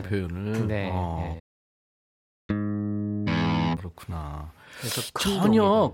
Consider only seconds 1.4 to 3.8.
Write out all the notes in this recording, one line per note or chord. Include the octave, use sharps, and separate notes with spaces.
G#2
E2